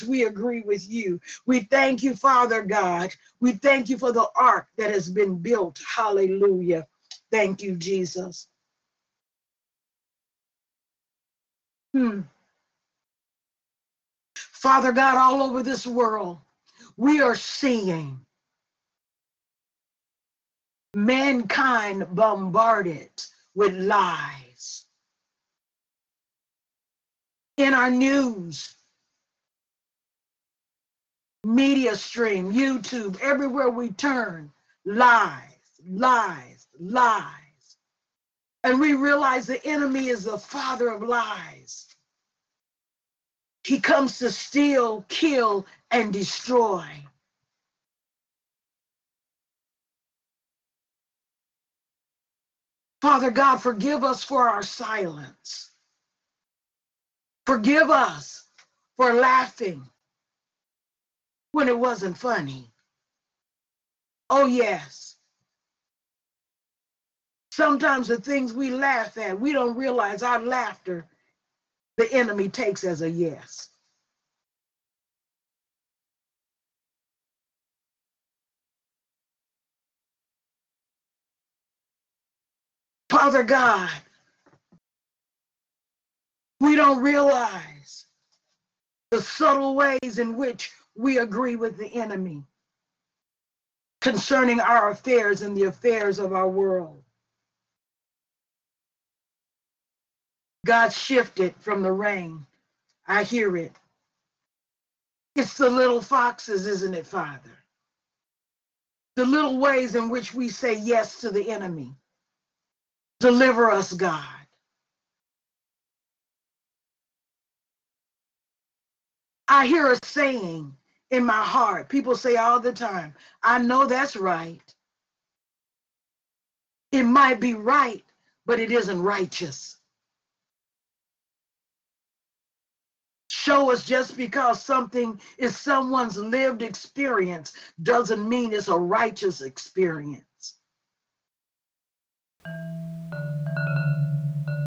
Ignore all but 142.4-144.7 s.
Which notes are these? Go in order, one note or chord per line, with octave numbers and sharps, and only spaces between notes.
E3
D3
E3
D3
C#3
D3
D3